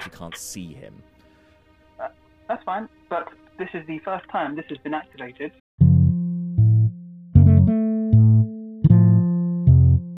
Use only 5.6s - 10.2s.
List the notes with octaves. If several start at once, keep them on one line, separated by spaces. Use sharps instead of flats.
F#2 C#3 F3
A2
F#2 C#3 A#3
A3
F#3
A3
A2
D#3
A2 F3
F2 C3